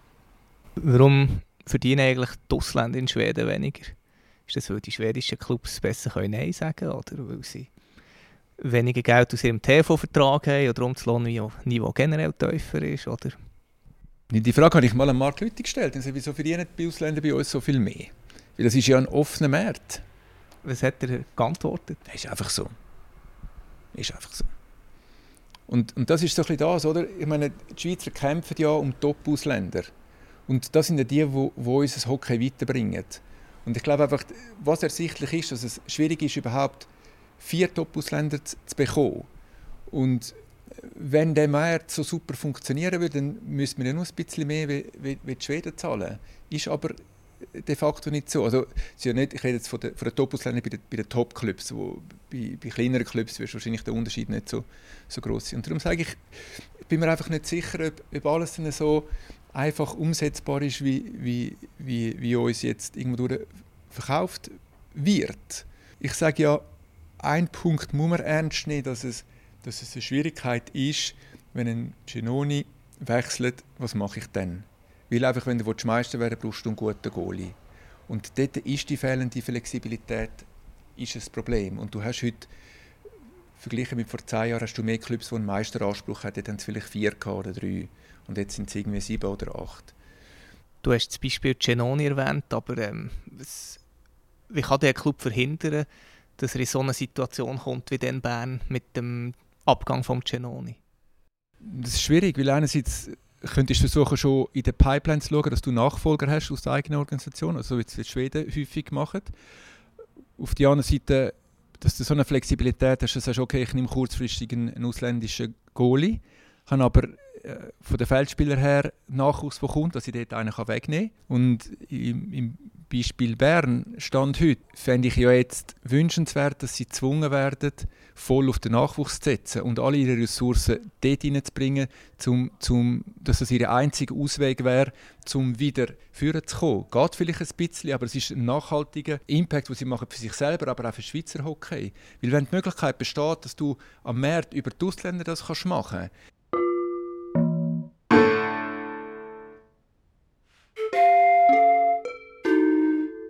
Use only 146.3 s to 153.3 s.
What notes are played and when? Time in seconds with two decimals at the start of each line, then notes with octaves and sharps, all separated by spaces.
146.53 F4
147.35 E3
148.11 A2 D3 A3
150.77 A4
150.93 G4 C5 F5
151.49 C#4 A4
152.05 B4
152.45 D#4 E4 F#4 A4